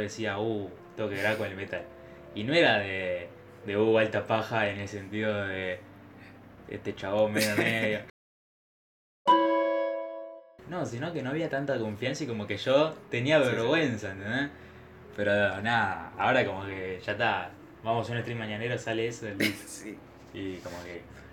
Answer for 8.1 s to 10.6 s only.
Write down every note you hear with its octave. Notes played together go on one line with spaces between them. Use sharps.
E4 C5 C#5 B5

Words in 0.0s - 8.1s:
decía, uh, tengo que grabar con el metal. Y no era de, de uh, alta paja en el sentido de este chabón medio medio.